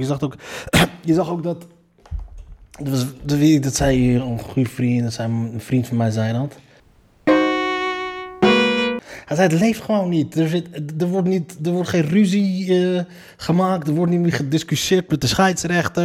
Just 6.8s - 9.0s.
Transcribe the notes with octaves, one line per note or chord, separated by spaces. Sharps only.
D#4 F#4 C5
G#3 A#3 F#4 B4